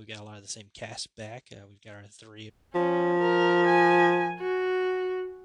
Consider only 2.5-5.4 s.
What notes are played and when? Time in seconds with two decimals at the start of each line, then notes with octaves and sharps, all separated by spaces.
2.75 F3 C#4
3.19 A#4
3.67 G#5
4.40 F#4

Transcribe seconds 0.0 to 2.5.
we got a lot of the same cast back. Uh, we've got our three